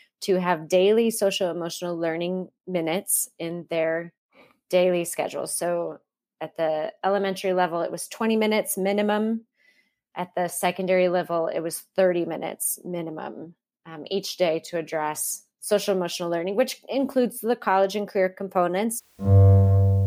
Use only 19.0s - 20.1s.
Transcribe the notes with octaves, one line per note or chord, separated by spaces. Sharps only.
G2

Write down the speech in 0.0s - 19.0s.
to have daily social emotional learning minutes in their daily schedule. So, at the elementary level, it was 20 minutes minimum. At the secondary level, it was 30 minutes minimum um, each day to address social emotional learning, which includes the college and career components,